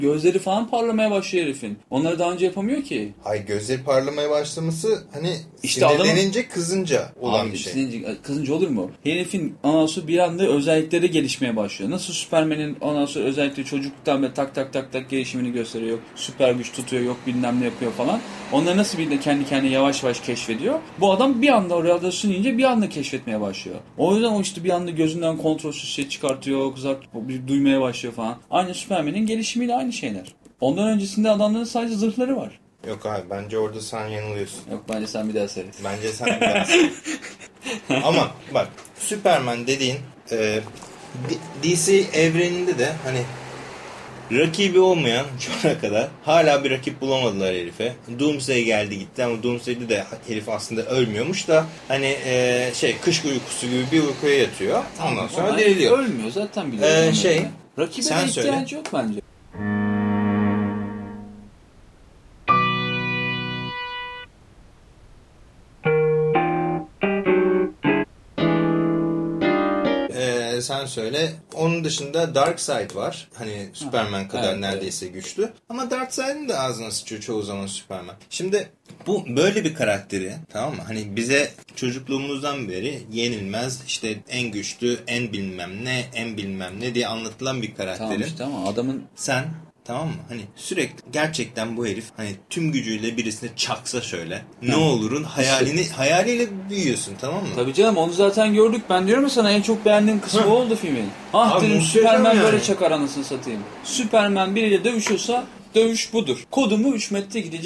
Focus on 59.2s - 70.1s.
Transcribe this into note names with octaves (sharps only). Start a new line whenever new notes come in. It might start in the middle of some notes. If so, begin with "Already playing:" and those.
G#2 A#3
B2 D#3 F#3 B4 D6
D#3 A#4
E2 D#4 F4 G5
G3 G4 D#5
F#3 G3 D#4 F#4 G4
D3 G3 E4 G#4
E3 G#3 A3 D4
G3 D4 D#4 F4
C#4 A#4 G5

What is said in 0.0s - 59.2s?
Gözleri falan parlamaya başlıyor herifin. Onları daha önce yapamıyor ki. Hay gözleri parlamaya başlaması hani işte sinirlenince adamın... kızınca olan Abi, bir şey. Sinince, kızınca olur mu? Herifin anası bir anda özellikleri gelişmeye başlıyor. Nasıl Superman'in anası özellikle çocukluktan beri tak tak tak tak gelişimini gösteriyor. Yok süper güç tutuyor, yok bilmem ne yapıyor falan. Onları nasıl bir de kendi kendine yavaş yavaş keşfediyor. Bu adam bir anda o radyasyon yiyince bir anda keşfetmeye başlıyor. O yüzden o işte bir anda gözünden kontrolsüz şey çıkartıyor, kızart, duymaya başlıyor falan. Aynı Superman'in gelişimiyle aynı şeyler. Ondan öncesinde adamların sadece zırhları var. Yok abi bence orada sen yanılıyorsun. Yok bence sen bir daha seyret. Bence sen bir daha seyret. Ama bak Superman dediğin e, DC evreninde de hani rakibi olmayan şu ana kadar hala bir rakip bulamadılar herife. Doomsday geldi gitti ama Doomsday'de de herif aslında ölmüyormuş da hani e, şey kış uykusu gibi bir uykuya yatıyor. Ondan sonra diriliyor. Ölmüyor zaten biliyorum. Ee, şey Rakibe sen ihtiyacı söyle. yok bence.